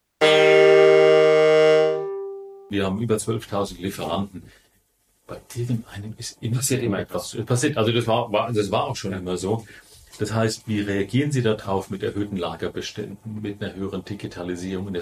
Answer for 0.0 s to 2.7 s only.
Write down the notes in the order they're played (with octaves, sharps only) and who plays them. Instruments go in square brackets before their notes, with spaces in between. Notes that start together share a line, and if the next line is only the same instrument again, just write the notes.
[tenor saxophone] D#3 [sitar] G3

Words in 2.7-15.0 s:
Wir haben über 12.000 Lieferanten. Bei irgendeinem ist immer, passiert immer etwas. Passiert, also das war, war, das war auch schon ja. immer so. Das heißt, wie reagieren Sie darauf mit erhöhten Lagerbeständen, mit einer höheren Digitalisierung in der